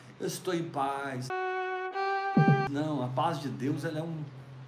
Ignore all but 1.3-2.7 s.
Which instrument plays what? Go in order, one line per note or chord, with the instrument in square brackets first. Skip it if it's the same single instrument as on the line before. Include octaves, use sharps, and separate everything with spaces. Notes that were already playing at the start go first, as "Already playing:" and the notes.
Already playing: [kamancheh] F#4
G4
[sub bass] D3 [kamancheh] G4
[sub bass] C#3